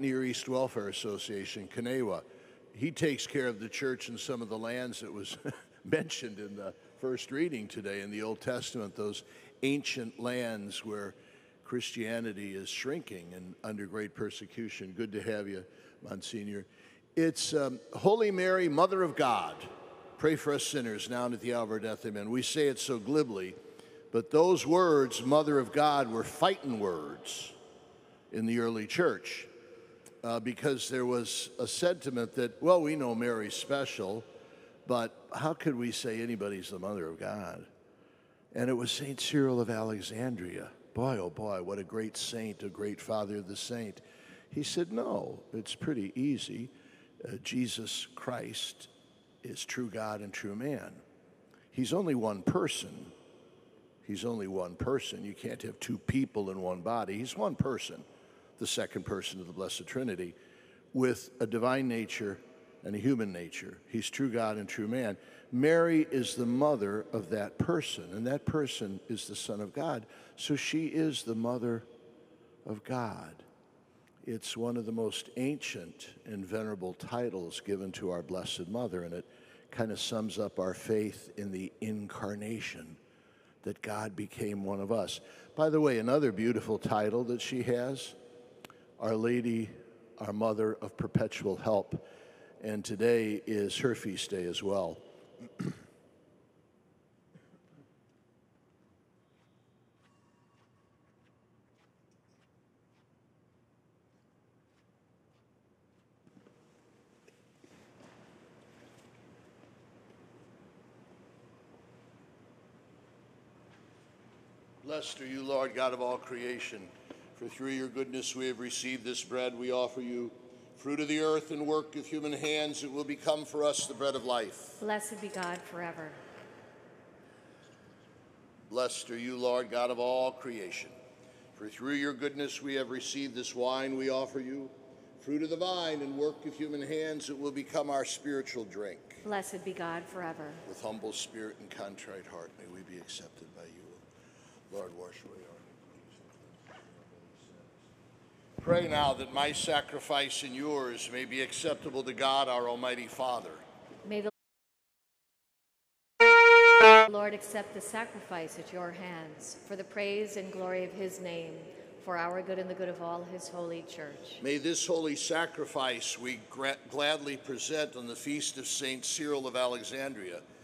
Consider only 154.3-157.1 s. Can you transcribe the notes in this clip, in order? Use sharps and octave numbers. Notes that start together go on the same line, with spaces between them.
A#4
A3